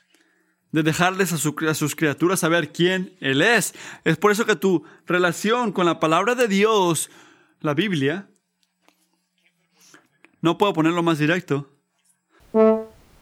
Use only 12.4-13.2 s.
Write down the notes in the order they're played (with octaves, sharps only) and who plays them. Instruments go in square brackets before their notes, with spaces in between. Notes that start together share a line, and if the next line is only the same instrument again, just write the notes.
[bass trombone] A3